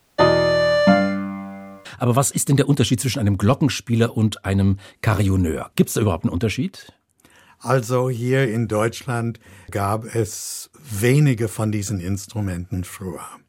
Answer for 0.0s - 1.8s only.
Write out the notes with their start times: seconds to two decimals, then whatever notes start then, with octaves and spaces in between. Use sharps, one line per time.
0.19 E2 B2 D5 D#5
0.87 G2 F5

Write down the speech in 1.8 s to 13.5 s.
Aber was ist denn der Unterschied zwischen einem Glockenspieler und einem Carillonneur? Gibt es da überhaupt einen Unterschied? Also hier in Deutschland gab es wenige von diesen Instrumenten früher.